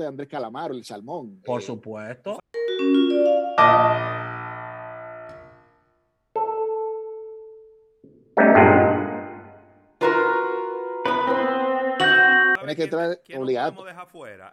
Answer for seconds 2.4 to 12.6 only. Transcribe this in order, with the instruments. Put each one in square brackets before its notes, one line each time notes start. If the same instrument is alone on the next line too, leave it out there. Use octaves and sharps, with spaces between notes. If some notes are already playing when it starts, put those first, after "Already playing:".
[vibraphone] A#4
F#4
C#4
F4
D5
F5
[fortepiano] A#1 D#5 A5 D6
[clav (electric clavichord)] A4
G3 A3 B3 C#4 D#4
G2 A#2 G#3 D#4 F4 F#5
[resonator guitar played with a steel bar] F4 F#4 A#4 [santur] B4 A#5 C6
[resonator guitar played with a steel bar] B3 [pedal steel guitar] B4 [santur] B5 D#6
[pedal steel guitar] C4 [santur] B4 C6
[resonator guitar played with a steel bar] F#4 F#5 [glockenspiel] G6 A#6 F#7